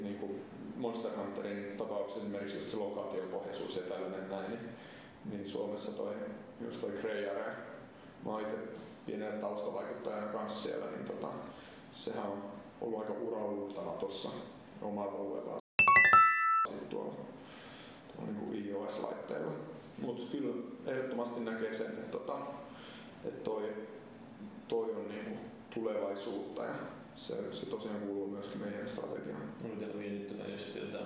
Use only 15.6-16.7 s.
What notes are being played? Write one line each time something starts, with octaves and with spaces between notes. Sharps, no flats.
E7
C#6
B6
A6
E6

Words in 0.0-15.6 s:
niin kuin Monster Hunterin tapauksessa esimerkiksi just se lokaatiopohjaisuus ja tällainen näin, niin, niin Suomessa toi, just toi Greyare, mä itse pienen taustavaikuttajana kanssa siellä, niin tota, sehän on ollut aika urauttava tuossa omalla alueellaan